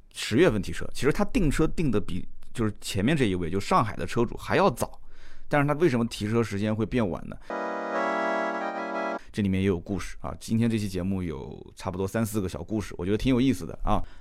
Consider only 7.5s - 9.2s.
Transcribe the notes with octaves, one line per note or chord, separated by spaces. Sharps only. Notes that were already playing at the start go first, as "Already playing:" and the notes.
Already playing: G3 A#3 C#4 E4 B4 D#5
C#5 E5
E5
D#5 G5
E5 G#5
E5 G#5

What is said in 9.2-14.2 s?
这里面也有故事啊。今天这期节目有差不多三四个小故事，我觉得挺有意思的啊。